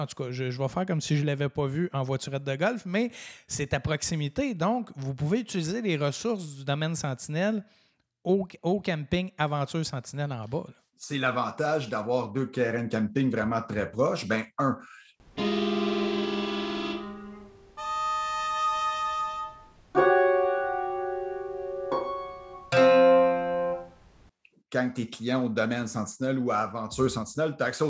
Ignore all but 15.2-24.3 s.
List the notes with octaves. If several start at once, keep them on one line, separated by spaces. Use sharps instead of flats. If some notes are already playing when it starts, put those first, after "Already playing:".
G#3 E4 F4 G4
D#5 A5
F#4 G4 C#5 F#5
C#6
F3 C4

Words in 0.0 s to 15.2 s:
En tout cas, je, vais faire comme si je ne l'avais pas vu en voiturette de golf, mais c'est à proximité. Donc, vous pouvez utiliser les ressources du domaine Sentinelle au, camping Aventure Sentinelle en bas c'est l'avantage d'avoir deux terrains camping vraiment très proches. Ben, un,